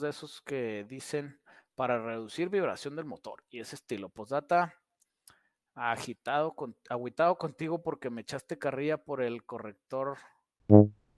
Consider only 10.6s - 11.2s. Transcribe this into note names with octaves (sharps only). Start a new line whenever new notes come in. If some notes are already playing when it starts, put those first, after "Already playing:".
G#2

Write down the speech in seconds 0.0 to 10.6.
de esos que dicen para reducir vibración del motor? Y ese estilo, data agitado, con, agüitado contigo porque me echaste carrilla por el corrector